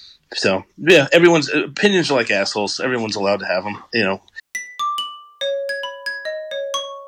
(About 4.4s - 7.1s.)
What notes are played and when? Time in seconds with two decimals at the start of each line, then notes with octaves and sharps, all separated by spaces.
4.55 B6
4.79 D6
4.98 F#7
5.41 C#5
5.69 G#6
5.83 B5
6.06 G#6
6.25 D#5
6.51 C#5
6.74 C#6